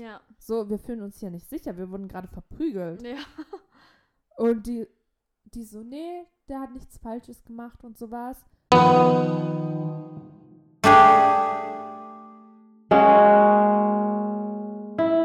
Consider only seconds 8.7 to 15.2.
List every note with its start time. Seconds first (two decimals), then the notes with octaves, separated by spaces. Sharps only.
8.72 D#3 F3 B3
10.84 A3 D4 G4 G#4
12.91 G#3 A#3 C#4 F#4
14.98 E4